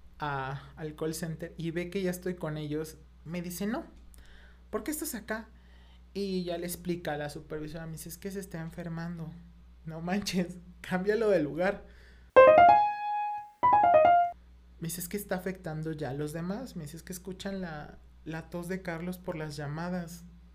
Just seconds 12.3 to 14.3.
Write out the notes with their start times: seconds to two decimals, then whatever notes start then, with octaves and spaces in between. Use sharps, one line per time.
12.36 C5
12.47 D#5
12.58 F5
12.69 G#5
13.63 B5
13.73 G#5
13.83 F5
13.94 D#5
14.05 F5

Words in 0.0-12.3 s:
a, al call center y ve que ya estoy con ellos, me dice, no, ¿por qué estás acá? Y ya le explica a la supervisora, me dice, es que se está enfermando. No manches, cámbialo de lugar.